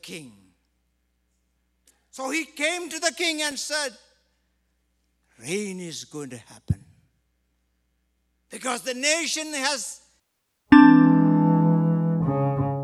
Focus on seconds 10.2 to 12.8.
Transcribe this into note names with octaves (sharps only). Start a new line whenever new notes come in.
E3 G#3 C4 D4 A5
C#3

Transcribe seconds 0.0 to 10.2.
king. So he came to the king and said, rain is going to happen. Because the nation has